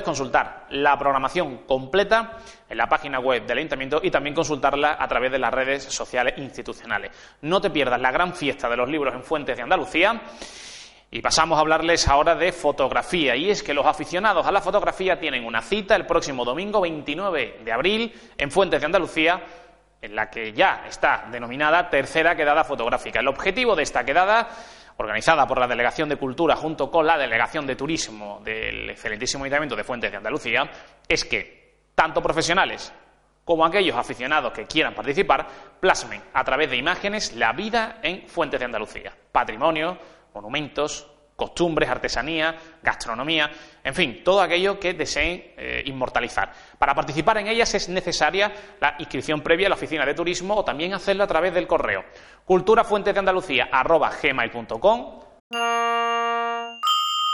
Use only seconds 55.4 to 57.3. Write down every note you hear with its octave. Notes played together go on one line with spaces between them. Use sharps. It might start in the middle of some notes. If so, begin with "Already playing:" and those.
A#3 F7
D#6 E6 G7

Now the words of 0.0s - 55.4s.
consultar la programación completa en la página web del Ayuntamiento y también consultarla a través de las redes sociales institucionales. No te pierdas la gran fiesta de los libros en Fuentes de Andalucía y pasamos a hablarles ahora de fotografía. Y es que los aficionados a la fotografía tienen una cita el próximo domingo 29 de abril en Fuentes de Andalucía, en la que ya está denominada Tercera Quedada Fotográfica. El objetivo de esta quedada, organizada por la Delegación de Cultura junto con la Delegación de Turismo del excelentísimo Ayuntamiento de Fuentes de Andalucía, es que tanto profesionales como aquellos aficionados que quieran participar plasmen a través de imágenes la vida en Fuentes de Andalucía, patrimonio, monumentos, costumbres, artesanía, gastronomía, en fin, todo aquello que deseen eh, inmortalizar. Para participar en ellas es necesaria la inscripción previa a la oficina de turismo o también hacerlo a través del correo culturafuentesdeandalucía.gmail.com